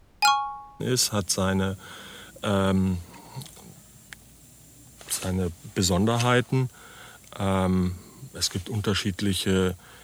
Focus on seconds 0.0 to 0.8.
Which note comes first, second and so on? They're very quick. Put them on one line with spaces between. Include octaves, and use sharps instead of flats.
G#5 F6 C#6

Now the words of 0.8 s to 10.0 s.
ist, hat seine, ähm, seine Besonderheiten. Ähm, es gibt unterschiedliche